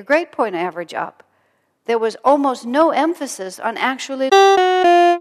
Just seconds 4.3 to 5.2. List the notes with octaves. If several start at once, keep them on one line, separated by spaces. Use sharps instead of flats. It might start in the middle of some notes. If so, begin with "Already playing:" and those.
G4
F#4
F4